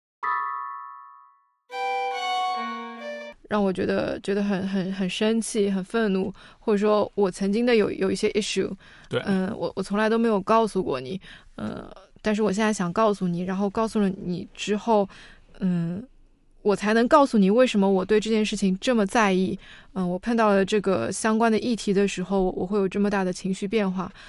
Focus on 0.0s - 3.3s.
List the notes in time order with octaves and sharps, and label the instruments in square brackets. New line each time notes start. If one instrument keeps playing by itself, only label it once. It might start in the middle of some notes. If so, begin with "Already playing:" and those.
[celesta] B5 C#6 D#6 E6 A6 B6
[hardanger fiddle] B4 G5
F#5 C#6
A#3
D5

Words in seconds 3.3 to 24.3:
让我觉得觉得很很很生气、很愤怒，或者说我曾经的有有一些 issue，对，嗯，我我从来都没有告诉过你，嗯，但是我现在想告诉你，然后告诉了你之后，嗯，我才能告诉你为什么我对这件事情这么在意，嗯，我碰到了这个相关的议题的时候，我会有这么大的情绪变化，